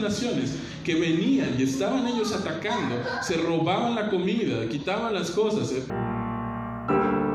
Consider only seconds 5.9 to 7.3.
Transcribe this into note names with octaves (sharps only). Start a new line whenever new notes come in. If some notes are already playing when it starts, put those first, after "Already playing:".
Already playing: B1 A#2 G3 A#3
D2 D3 G3 A#3 E6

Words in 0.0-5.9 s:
naciones que venían y estaban ellos atacando, se robaban la comida, quitaban las cosas,